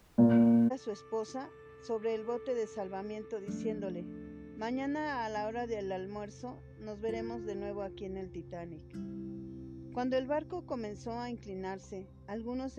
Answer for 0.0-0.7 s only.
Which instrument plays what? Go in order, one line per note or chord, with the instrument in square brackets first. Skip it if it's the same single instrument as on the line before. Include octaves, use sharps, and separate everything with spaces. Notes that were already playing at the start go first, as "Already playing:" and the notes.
[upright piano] A#2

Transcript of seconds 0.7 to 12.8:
a su esposa sobre el bote de salvamiento diciéndole, mañana a la hora del almuerzo nos veremos de nuevo aquí en el Titanic. Cuando el barco comenzó a inclinarse, algunos